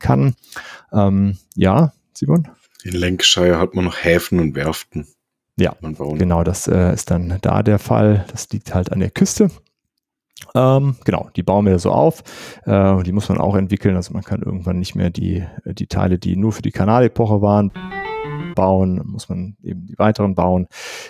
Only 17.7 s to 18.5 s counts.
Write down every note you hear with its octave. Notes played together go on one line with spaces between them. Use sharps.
F#3
G4
A4
D3
F3